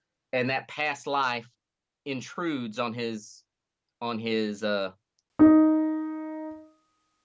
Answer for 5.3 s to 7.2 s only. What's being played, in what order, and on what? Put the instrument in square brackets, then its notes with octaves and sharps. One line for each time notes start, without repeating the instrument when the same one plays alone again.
[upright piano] D#4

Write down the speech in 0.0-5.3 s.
And that past life intrudes on his on his uh